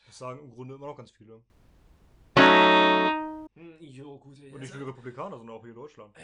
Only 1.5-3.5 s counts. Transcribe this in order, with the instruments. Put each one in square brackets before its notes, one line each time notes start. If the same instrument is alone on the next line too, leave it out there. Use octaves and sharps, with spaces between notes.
[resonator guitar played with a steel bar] F#3 A3 C#4 [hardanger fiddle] D#4